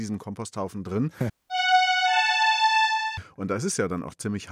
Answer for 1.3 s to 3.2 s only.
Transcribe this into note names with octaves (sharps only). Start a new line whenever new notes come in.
F#5
A5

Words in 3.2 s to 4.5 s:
Und da ist es ja dann auch ziemlich